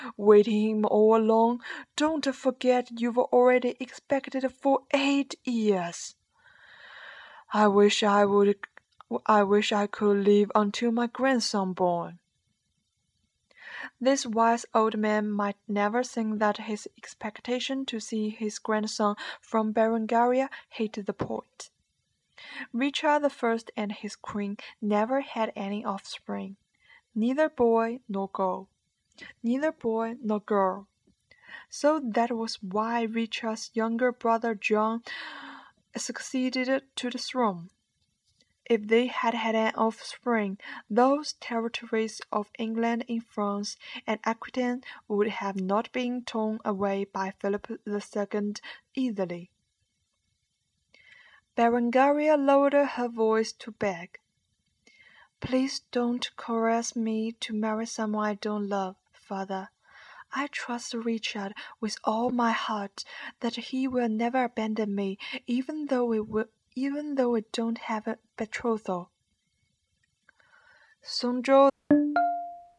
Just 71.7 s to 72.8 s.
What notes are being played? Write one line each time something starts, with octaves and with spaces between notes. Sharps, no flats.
D4
F5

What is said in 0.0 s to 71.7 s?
Waiting him all along? Don't forget you've already expected for eight years. I wish I would I wish I could live until my grandson born. This wise old man might never think that his expectation to see his grandson from Berengaria hit the point. Richard the First and his queen never had any offspring, neither boy nor girl, neither boy nor girl. so that was why Richard's younger brother John succeeded to the throne. If they had had an offspring, those territories of England in France and Aquitaine would have not been torn away by Philip II easily. Berengaria lowered her voice to beg. Please don't coerce me to marry someone I don't love, father. I trust Richard with all my heart that he will never abandon me, even though we will, even though we don't have a betrothal. Sancho